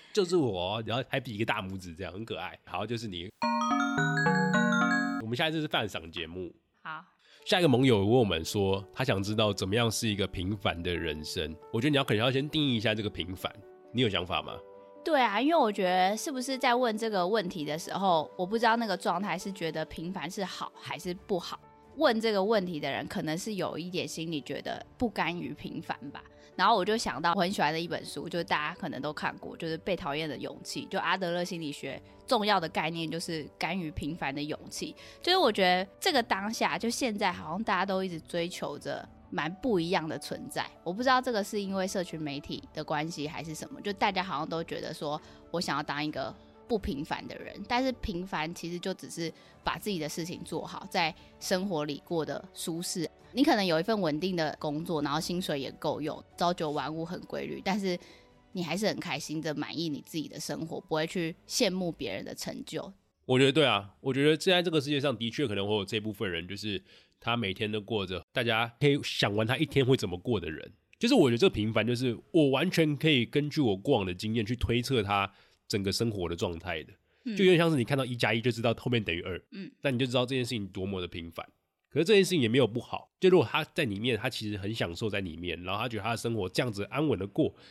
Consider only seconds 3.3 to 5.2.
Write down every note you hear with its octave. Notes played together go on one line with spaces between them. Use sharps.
A#3 A#5
D#6
C#4
F6
D#3 F#6
G#6
F#3
G#6
A#3 F#6
F6
C#4
G#6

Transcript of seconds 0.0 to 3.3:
就是我，然后还比一个大拇指，这样很可爱。好，就是你。